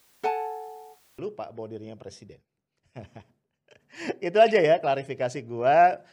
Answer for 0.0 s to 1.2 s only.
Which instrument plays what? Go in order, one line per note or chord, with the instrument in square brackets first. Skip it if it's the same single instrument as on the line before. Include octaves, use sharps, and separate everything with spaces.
[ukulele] A4 F#5 G#5 A5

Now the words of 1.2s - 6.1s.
lupa bahwa dirinya presiden. Itu aja ya klarifikasi gua,